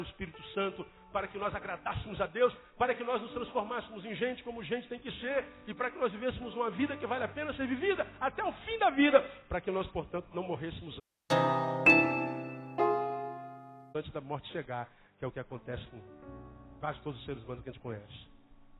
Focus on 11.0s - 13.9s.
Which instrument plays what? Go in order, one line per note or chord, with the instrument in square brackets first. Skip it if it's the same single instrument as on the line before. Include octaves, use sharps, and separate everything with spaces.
[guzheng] C3 E3 D#4
[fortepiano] E3 D4 [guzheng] E5 A5 [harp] E7
[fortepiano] F4 G#4 C6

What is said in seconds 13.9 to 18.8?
antes da morte chegar, que é o que acontece com quase todos os seres humanos que a gente conhece.